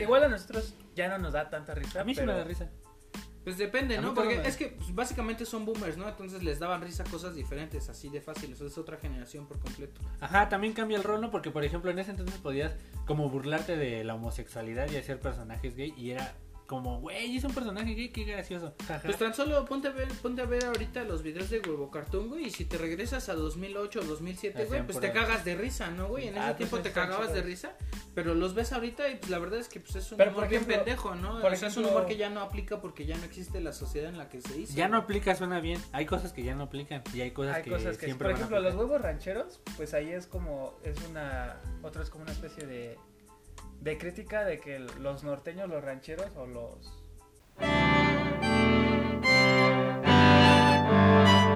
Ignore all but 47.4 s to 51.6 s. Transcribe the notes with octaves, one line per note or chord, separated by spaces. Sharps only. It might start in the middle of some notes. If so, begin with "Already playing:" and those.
D2 C3 E3 G3 D4 E5
E2 B2 A3 D4 G5
C3 G3 C4 C6
F#2 D3 G3 B3
A5
G2 D3 A3
B5